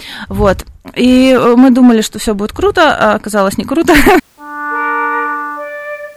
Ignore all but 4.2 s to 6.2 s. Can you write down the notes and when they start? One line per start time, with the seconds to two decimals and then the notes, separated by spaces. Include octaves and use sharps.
4.40 D4
4.71 A#4
5.57 D5